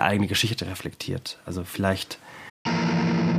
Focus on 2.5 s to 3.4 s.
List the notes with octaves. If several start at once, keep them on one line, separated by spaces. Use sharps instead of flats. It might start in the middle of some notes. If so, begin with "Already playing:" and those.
E3 F3 A#3 E4 A4 A#5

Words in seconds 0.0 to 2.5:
eigene Geschichte reflektiert? Also vielleicht